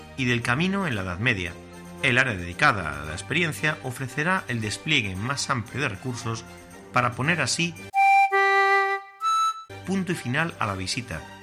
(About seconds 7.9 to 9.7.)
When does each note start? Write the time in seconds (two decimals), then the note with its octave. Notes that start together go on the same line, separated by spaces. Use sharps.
7.94 G5
8.31 G4
9.22 E6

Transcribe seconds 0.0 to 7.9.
y del camino en la Edad Media. El área dedicada a la experiencia ofrecerá el despliegue más amplio de recursos para poner así